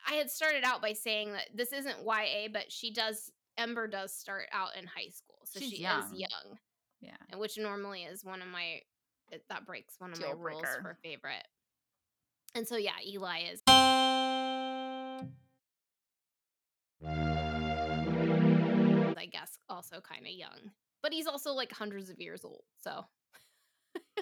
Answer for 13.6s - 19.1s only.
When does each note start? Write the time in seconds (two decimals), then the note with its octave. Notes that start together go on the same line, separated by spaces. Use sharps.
13.67 C4 C6
17.00 D#2 F5
18.00 E3 G3 A#3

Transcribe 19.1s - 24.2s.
I guess, also kind of young, but he's also like hundreds of years old. So,